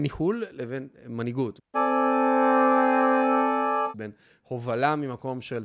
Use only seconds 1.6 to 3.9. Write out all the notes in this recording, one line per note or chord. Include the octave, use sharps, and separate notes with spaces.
C4 A4 D5 G#5